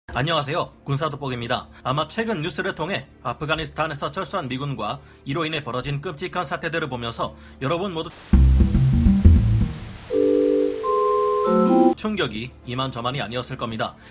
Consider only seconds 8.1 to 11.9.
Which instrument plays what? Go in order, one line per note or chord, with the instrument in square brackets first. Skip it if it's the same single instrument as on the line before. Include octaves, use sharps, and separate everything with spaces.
[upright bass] C2
G2
C3
D#2
G3
E2
A1
D#3
[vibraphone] D4 G4 A4 B4
G#4 B4 C6
F#3 A3 F#4 C5 E6
B3 C4 E4 F4 C5 G5